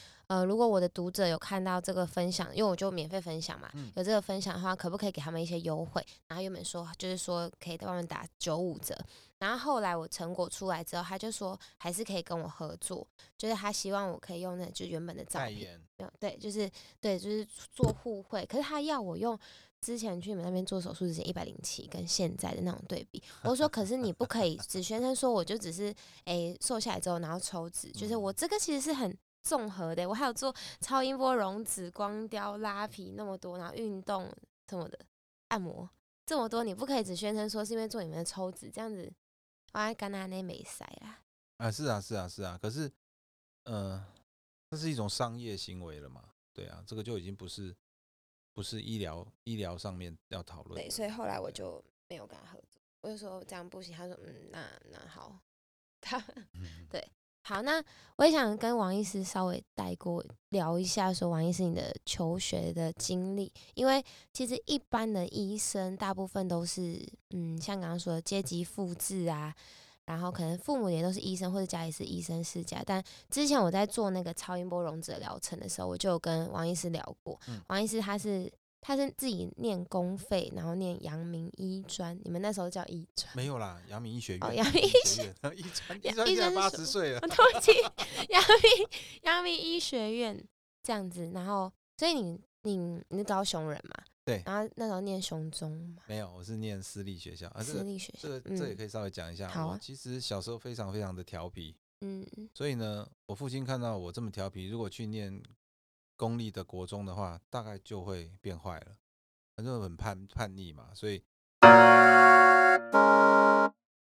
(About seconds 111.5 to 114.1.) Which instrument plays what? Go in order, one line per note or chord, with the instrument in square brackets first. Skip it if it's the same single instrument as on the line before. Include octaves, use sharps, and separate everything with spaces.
[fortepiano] A#2 [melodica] F#4 C#5 F5
[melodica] G#3 C#4 A#4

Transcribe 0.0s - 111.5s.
呃，如果我的读者有看到这个分享，因为我就免费分享嘛，嗯有这个分享的话，可不可以给他们一些优惠？然后原本说就是说可以在外面打九五折，然后后来我成果出来之后，他就说还是可以跟我合作，就是他希望我可以用那就原本的照片，对，就是对，就是做互惠。可是他要我用之前去你们那边做手术之前一百零七跟现在的那种对比，我说，可是你不可以只宣称说我就只是诶、瘦下来之后然后抽脂，就是我这个其实是很综合的，我还有做超音波溶脂、光雕、拉皮那么多，然后运动什么的，按摩这么多，你不可以只宣称说是因为做你们的抽脂，这样子，我还干那那没塞啦。啊，是啊，是啊，是啊。可是，呃，这是一种商业行为了嘛？对啊，这个就已经不是不是医疗医疗上面要讨论。对，所以后来我就没有跟他合作，我就说这样不行，他说嗯，那那好，他嗯好，那我也想跟王医师稍微带过聊一下，说王医师你的求学的经历，因为其实一般的医生大部分都是嗯，像刚刚说的阶级复制啊。然后可能父母也都是医生，或者家里是医生世家。但之前我在做那个超音波溶脂疗程的时候，我就有跟王医师聊过。嗯王医师他是他是自己念公费，然后念阳明医专，你们那时候叫医专。没有啦，阳明医学院，哦阳明医学院，医专，医专 现在八十岁了。对不起，阳明阳明医学院这样子，然后所以你你你是高雄人嘛？对然后那时候念雄中嘛，没有，我是念私立学校私立学校。这个这也嗯可以稍微讲一下。我其实小时候非常非常的调皮，嗯，所以呢，我父亲看到我这么调皮，如果去念公立的国中的话，大概就会变坏了，反正很叛叛逆嘛，所以